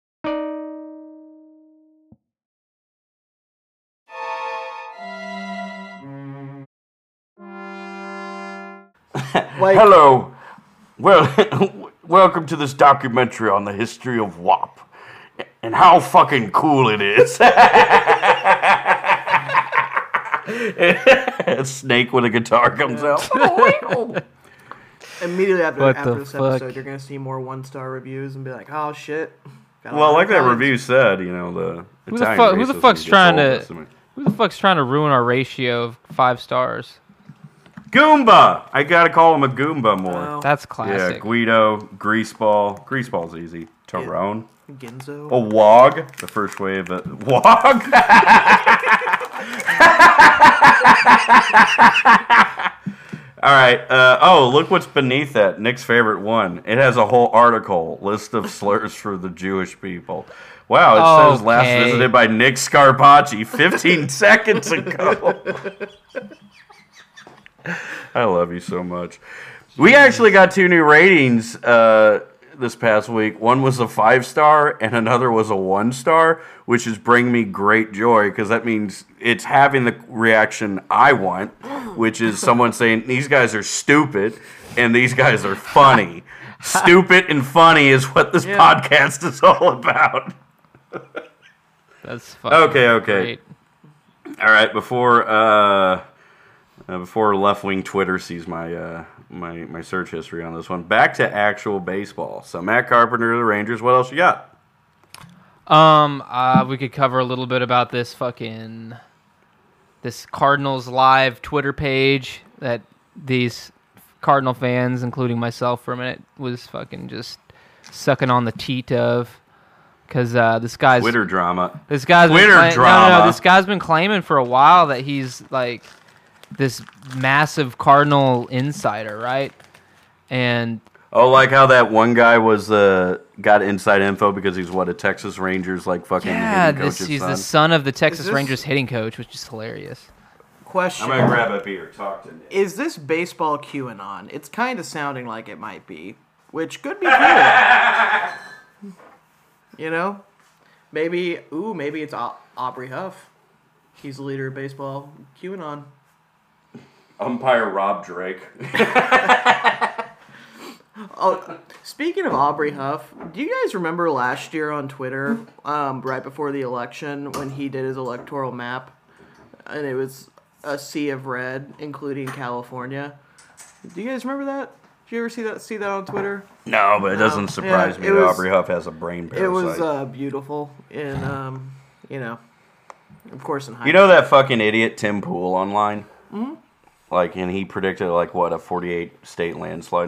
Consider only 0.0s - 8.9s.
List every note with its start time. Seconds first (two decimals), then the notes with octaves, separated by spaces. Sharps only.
0.24 D#4 D5
4.12 A#4 C5 E5 A5 C#6 D#6
4.97 G3 E5 F5 B5 B6
6.01 C#3
7.38 G3 F4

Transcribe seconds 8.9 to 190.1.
like Hello. Well, welcome to this documentary on the history of WAP and how fucking cool it is. a snake with a guitar comes out. Immediately after What after the this fuck? episode, you're gonna see more one star reviews and be like, oh shit. Got a Well, lot like of that Italians. review said, you know the Who the Italian fuck- who the racism fuck's gets trying old, to- that's the- Who the fuck's trying to ruin our ratio of five stars? Goomba. I gotta call him a Goomba more. Oh, That's Yeah, classic. Guido, Greaseball. Greaseball's easy. Tyrone. Ginzo. A Wog. The first wave of Wog. All right. Uh, oh, look what's beneath that. Nick's favorite one. It has a whole article list of slurs for the Jewish people. Wow, it says last visited by Nick Scarpacci 15 seconds ago. I love you so much. We actually got two new ratings uh, this past week. One was a five star, and another was a one star, which is bringing me great joy because that means it's having the reaction I want, which is someone saying these guys are stupid and these guys are funny. stupid and funny is what this Yeah. podcast is all about. That's Okay, okay. great. All right, before uh, uh, before left wing Twitter sees my uh, my my search history on this one, back to actual baseball. So Matt Carpenter, the Rangers. What else you got? Um, uh, we could cover a little bit about this fucking this Cardinals live Twitter page that these Cardinal fans, including myself, for a minute, was fucking just sucking on the teat of, because uh, this guy's Twitter drama. this guy's been Twitter cla- No, no, drama. no, this guy's been claiming for a while that he's like this massive Cardinal insider, right? And Oh, like how that one guy was uh, got inside info because he's what a Texas Rangers like fucking yeah, hitting this coach's he's son. the son of the Texas this- Rangers hitting coach, which is hilarious. Question: I'm gonna grab a beer. Talk to me. Is this baseball QAnon? It's kind of sounding like it might be, which could be cool. you know, maybe. Ooh, maybe it's Au- Aubrey Huff. He's the leader of baseball QAnon. Umpire Rob Drake. Oh, speaking of Aubrey Huff, do you guys remember last year on Twitter, um, right before the election, when he did his electoral map, and it was a sea of red, including California? Do you guys remember that? Did you ever see that? See that on Twitter? no, but it doesn't yeah, surprise me that was- Aubrey Huff has a brain parasite. It was uh, beautiful, and um, you know, of course, in high You know that fucking idiot Tim Pool online? Mm-hmm. Like, and he predicted like what a 48 state landslide